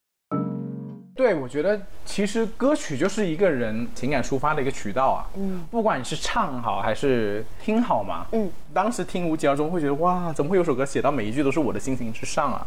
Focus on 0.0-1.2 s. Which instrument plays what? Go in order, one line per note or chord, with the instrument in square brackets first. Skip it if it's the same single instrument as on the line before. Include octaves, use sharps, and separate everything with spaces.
[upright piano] C#3 G#3 A#3 [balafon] F#3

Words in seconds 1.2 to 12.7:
对，我觉得其实歌曲就是一个人情感抒发的一个渠道啊。嗯，不管你是唱好还是听好嘛。嗯，当时听无疾而终会觉得哇，怎么会有首歌写到每一句都是我的心情之上啊？